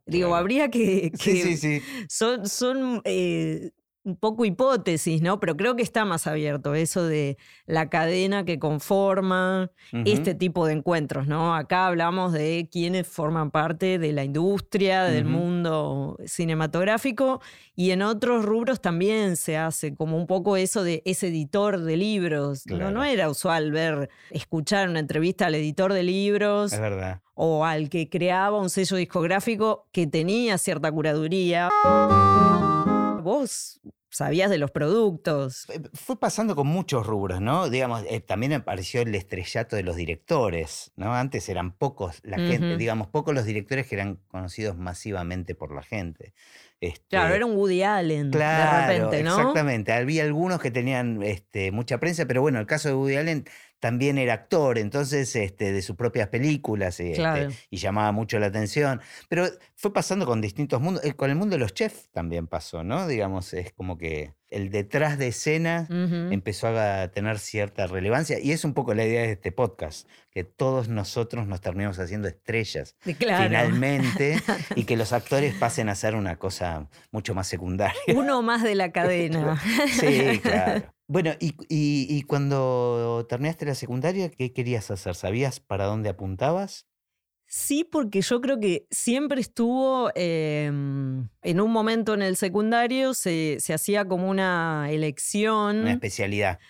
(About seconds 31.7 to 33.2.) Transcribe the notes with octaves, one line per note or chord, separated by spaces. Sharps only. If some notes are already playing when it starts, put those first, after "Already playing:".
Already playing: G#4
G#3 D#4 A#4 C#5
G2 G4
F3 G#3
F4
D#3 G4
G#3 C4 D#4 G4 G#4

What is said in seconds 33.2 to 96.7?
Vos sabías de los productos. Fue pasando con muchos rubros, ¿no? Digamos, eh, también apareció el estrellato de los directores, ¿no? Antes eran pocos la gente, digamos, pocos los directores que eran conocidos masivamente por la gente. Este, claro, era un Woody Allen de repente, ¿no? Exactamente. Había algunos que tenían este, mucha prensa, pero bueno, el caso de Woody Allen también era actor, entonces este, de sus propias películas y, este, y, llamaba mucho la atención. Pero fue pasando con distintos mundos, eh, con el mundo de los chefs también pasó, ¿no? Digamos, es como que el detrás de escena empezó a tener cierta relevancia y es un poco la idea de este podcast, que todos nosotros nos terminemos haciendo estrellas finalmente y que los actores pasen a ser una cosa mucho más secundaria. Uno más de la cadena. sí, claro. Bueno, y, cuando terminaste la secundaria, ¿qué querías hacer? ¿Sabías para dónde apuntabas? Sí, porque yo creo que siempre estuvo em, en un momento en el secundario, se, hacía como una elección. Una especialidad.